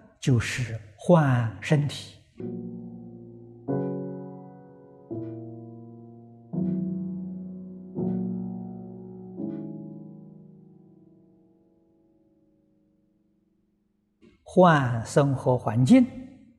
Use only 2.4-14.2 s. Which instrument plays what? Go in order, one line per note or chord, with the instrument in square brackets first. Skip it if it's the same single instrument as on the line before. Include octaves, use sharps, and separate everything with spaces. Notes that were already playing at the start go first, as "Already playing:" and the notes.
Already playing: [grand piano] A#1 A#2 F#3 B3 F#4
C#3 F#3 C#4 F#4 B4
A#2 A#3 E4
G#1 F#2 E3 B3
B1 A#2 F#3
D#3 G#3 C#4 E4